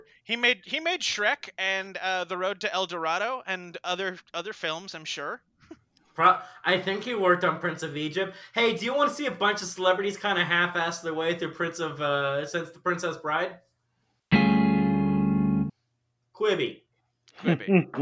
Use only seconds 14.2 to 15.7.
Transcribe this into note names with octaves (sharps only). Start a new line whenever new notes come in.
D2 G3 A3 C#4 F4 G#4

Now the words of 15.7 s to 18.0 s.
Quibby. Quibi.